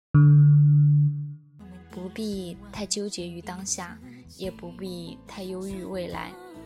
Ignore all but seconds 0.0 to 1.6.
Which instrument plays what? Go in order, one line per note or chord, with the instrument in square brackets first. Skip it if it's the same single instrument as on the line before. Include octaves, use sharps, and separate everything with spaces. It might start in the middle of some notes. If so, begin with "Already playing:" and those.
[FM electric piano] D3